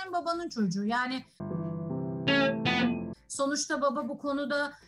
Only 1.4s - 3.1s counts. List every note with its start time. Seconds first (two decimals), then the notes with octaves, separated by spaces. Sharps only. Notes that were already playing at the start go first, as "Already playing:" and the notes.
Already playing: G1
1.51 E3
1.90 C3
2.28 A3 C#4
2.66 F2 B3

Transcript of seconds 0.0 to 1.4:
hem babanın çocuğu. Yani